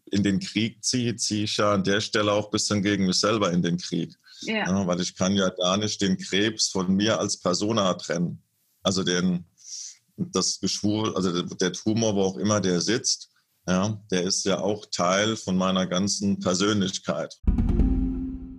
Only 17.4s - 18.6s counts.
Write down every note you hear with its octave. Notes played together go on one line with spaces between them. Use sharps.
B3
B3
F4
C4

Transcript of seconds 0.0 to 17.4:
in den Krieg ziehe, ziehe ich ja an der Stelle auch ein bisschen gegen mich selber in den Krieg. Ja. ja weil ich kann ja gar nicht den Krebs von mir als Persona trennen. Also den, das Geschwur, also der Tumor, wo auch immer der sitzt, ja, der ist ja auch Teil von meiner ganzen Persönlichkeit.